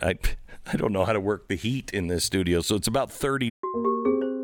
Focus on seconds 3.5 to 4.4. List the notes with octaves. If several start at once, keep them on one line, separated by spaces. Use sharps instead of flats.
F#4
A#3
G4
C4 G#4
C5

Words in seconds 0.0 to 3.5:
I I don't know how to work the heat in this studio, so it's about thirty